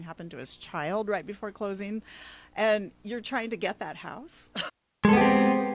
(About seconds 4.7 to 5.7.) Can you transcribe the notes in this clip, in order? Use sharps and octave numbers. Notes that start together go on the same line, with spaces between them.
G#3 B3 C4 G4 A4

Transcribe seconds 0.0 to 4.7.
happen to his child right before closing. And you're trying to get that house,